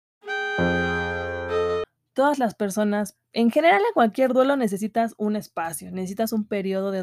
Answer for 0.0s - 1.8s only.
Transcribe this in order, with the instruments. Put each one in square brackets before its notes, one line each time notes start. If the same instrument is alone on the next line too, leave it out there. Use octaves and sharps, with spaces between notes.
[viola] G#4 G5
[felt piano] F2
[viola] A4 D#5